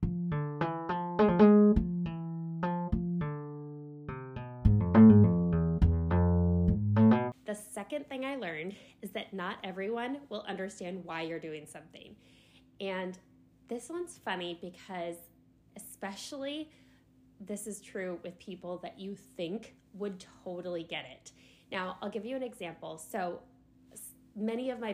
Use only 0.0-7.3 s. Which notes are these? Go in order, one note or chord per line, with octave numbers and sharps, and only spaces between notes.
F3
D3
E3
F3
G#3
F3
G#3
F3
E3
F3
F3
D3
C3
B2
G#2
F2
A2
G#2
F2
E2
E2
F2
G#2
A2
B2